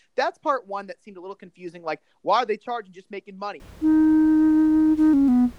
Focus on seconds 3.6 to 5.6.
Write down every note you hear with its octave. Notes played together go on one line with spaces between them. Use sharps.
D#4
D#4
C#4
B3